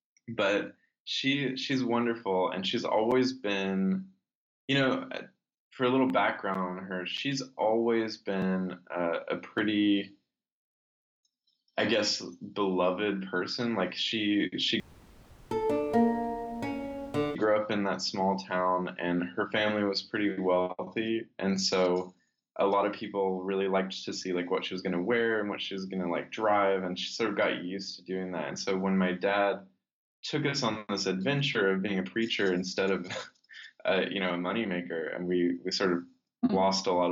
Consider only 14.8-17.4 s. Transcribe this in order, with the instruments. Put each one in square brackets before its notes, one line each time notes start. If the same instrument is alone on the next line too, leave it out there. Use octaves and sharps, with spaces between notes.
[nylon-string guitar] A4
D4
A#3
C#4
D3